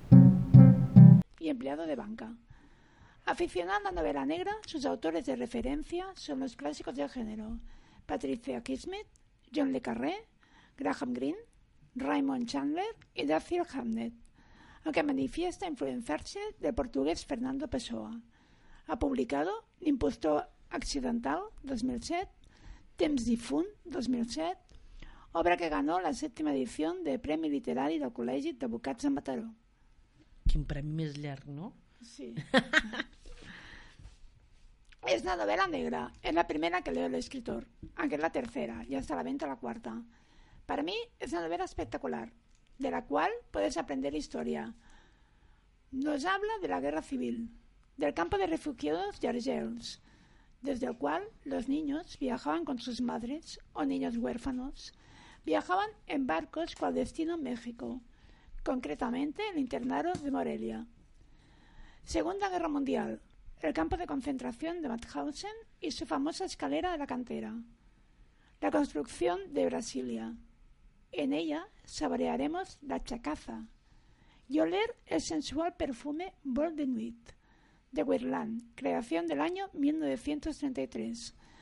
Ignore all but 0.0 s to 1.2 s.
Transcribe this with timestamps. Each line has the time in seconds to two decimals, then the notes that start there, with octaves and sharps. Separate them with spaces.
0.12 C3 F#3 C4
0.54 C3 F#3 C4
0.96 C3 E3 G3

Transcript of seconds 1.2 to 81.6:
y empleado de banca. Aficionada a la novela negra, sus autores de referencia son los clásicos del género Patricia Kismet, John le Carré, Graham Greene, Raymond Chandler y Darcy Hamnet, aunque manifiesta influenciarse del portugués Fernando Pessoa. Ha publicado L'impostor accidental 2007, Temps difunt 2007, obra que ganó la séptima edición del Premi Literari del Col·legi d'Advocats de Mataró. No? Sí. es una novela negra. Es la primera que leo el escritor, aunque es la tercera. Ya está a la venta la cuarta. Para mí es una novela espectacular, de la cual puedes aprender historia. Nos habla de la guerra civil, del campo de refugiados de Argels, desde el cual los niños viajaban con sus madres o niños huérfanos. Viajaban en barcos con destino México, concretamente el internado de Morelia. Segunda Guerra Mundial, el campo de concentración de Mauthausen y su famosa escalera de la cantera. La construcción de Brasilia. En ella saborearemos la chacaza y oler el sensual perfume Bol de Nuit de Wirland, creación del año 1933,